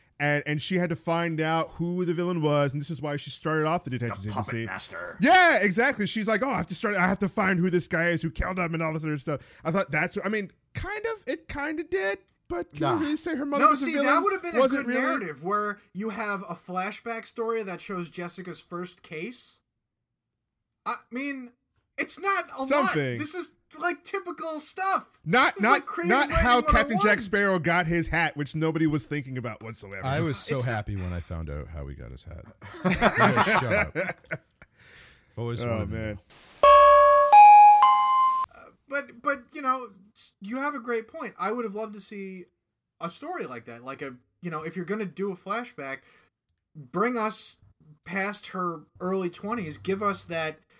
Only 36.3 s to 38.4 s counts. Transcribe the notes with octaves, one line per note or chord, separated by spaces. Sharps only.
D5 C#6
G#5
C6